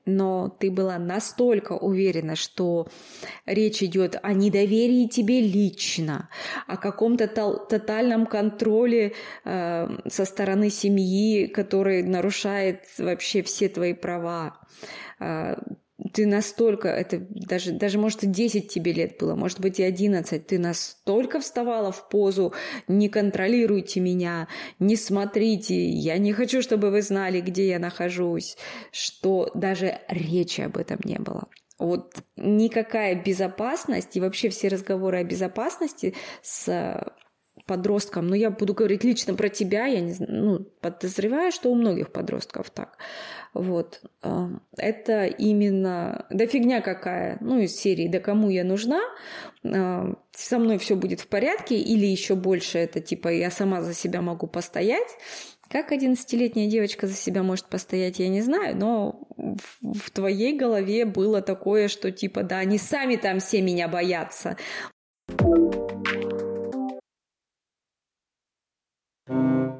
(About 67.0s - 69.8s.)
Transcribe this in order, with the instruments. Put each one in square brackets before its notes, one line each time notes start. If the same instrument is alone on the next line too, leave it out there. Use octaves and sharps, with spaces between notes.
[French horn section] G2 D#3 C4 [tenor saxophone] C3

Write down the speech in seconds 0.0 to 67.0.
Но ты была настолько уверена, что речь идет о недоверии тебе лично, о каком-то тотальном контроле э, со стороны семьи, который нарушает вообще все твои права э, ты настолько, это даже, даже может и 10 тебе лет было, может быть и 11, ты настолько вставала в позу «не контролируйте меня, не смотрите, я не хочу, чтобы вы знали, где я нахожусь», что даже речи об этом не было. Вот никакая безопасность и вообще все разговоры о безопасности с подросткам, но я буду говорить лично про тебя, я не ну, подозреваю, что у многих подростков так. Вот. Это именно, да фигня какая, ну, из серии «Да кому я нужна?», со мной все будет в порядке, или еще больше это типа «Я сама за себя могу постоять», как 11-летняя девочка за себя может постоять, я не знаю, но в твоей голове было такое, что типа, да, они сами там все меня боятся.